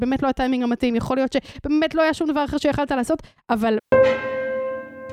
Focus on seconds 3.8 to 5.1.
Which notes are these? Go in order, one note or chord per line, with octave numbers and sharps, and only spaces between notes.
C5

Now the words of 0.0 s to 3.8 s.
באמת לא הטיימינג המתאים, יכול להיות שבאמת לא היה שום דבר אחר שיכולת לעשות, אבל